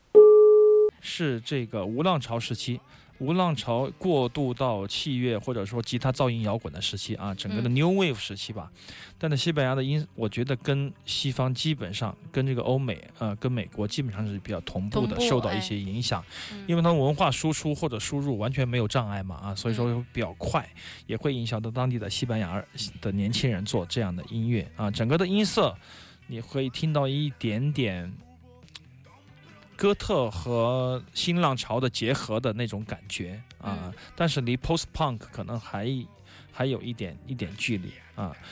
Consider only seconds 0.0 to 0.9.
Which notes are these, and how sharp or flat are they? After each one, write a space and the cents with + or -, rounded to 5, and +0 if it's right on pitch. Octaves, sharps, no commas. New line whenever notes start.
G#4 +35